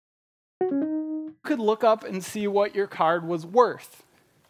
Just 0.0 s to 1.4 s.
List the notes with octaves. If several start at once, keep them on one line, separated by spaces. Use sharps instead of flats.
F#4
C#4
D#4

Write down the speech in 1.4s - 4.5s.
could look up and see what your card was worth.